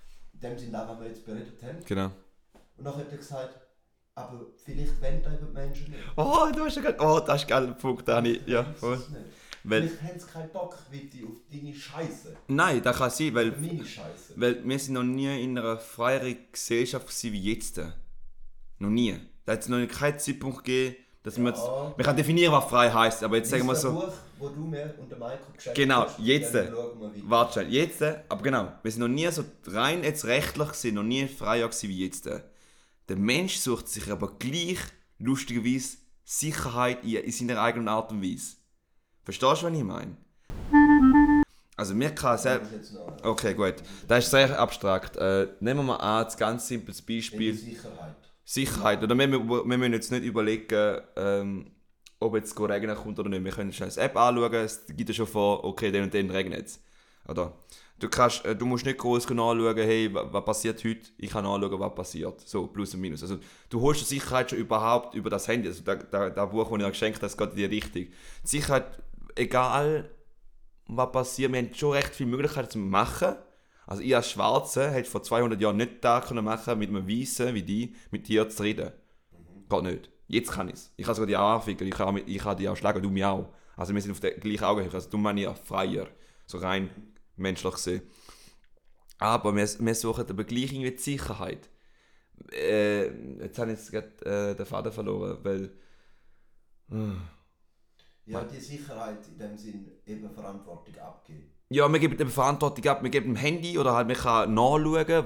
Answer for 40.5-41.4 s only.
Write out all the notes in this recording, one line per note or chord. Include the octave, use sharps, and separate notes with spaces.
D4
D4
C4
D4
D4